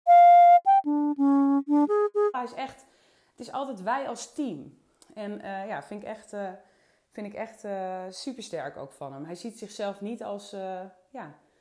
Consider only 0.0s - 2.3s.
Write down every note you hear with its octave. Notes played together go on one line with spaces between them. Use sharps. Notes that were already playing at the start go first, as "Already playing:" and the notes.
F5
G5
D4
C#4
D4
G#4
G#4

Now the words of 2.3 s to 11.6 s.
Hij is echt, het is altijd wij als team. En uh, ja, vind ik echt, uh, vind ik echt uh, super sterk ook van hem. Hij ziet zichzelf niet als, ja,